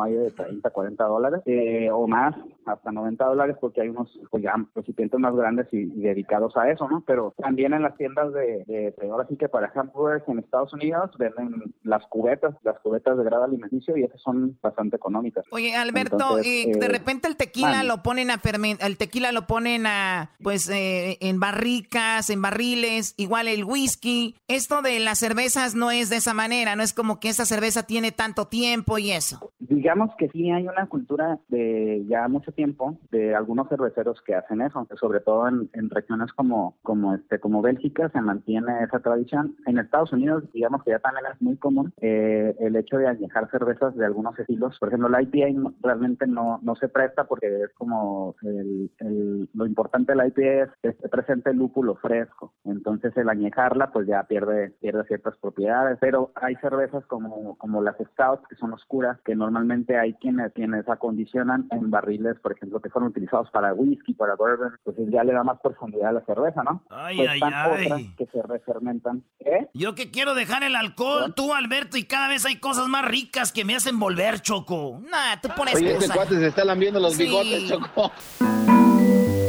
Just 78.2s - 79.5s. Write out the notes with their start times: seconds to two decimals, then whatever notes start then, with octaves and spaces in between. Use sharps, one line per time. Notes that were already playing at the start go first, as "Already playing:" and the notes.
78.41 A2 B3
78.68 G3 A#3 B3 E4 B5
78.99 B4
79.27 G2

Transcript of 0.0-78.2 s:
Hay de 30, 40 dólares, eh, o más, hasta 90 dólares, porque hay unos, pues ya, recipientes más grandes y, y dedicados a eso, ¿no? Pero también en las tiendas de, de, de ahora sí que para hamburgers en Estados Unidos venden las cubetas, las cubetas de grado alimenticio, y esas son bastante económicas. Oye, Alberto, Entonces, eh, de eh, repente el tequila lo ponen a fermentar, el tequila lo ponen a, pues, eh, en barricas, en barriles, igual el whisky. Esto de las cervezas no es de esa manera, no es como que esta cerveza tiene tanto tiempo y eso. Digamos que sí hay una cultura de ya mucho tiempo de algunos cerveceros que hacen eso, sobre todo en, en regiones como como este como Bélgica se mantiene esa tradición. En Estados Unidos, digamos que ya también es muy común eh, el hecho de añejar cervezas de algunos estilos. Por ejemplo, la IPA realmente no, no se presta porque es como el, el- lo importante de la IPA es que esté presente el lúpulo fresco. Entonces el añejarla pues ya pierde pierde ciertas propiedades. Pero hay cervezas como como las stouts que son oscuras que normalmente hay quienes quienes acondicionan en barriles, por ejemplo, que fueron utilizados para whisky, para bourbon, pues ya le da más profundidad a la cerveza, ¿no? Ay, Pues ay, ay. otras que se refermentan. ¿Eh? Yo que quiero dejar el alcohol, tú, Alberto, y cada vez hay cosas más ricas que me hacen volver, Choco. Nah, tú pones Oye, este cuate se está lambiendo los Sí. bigotes, Choco.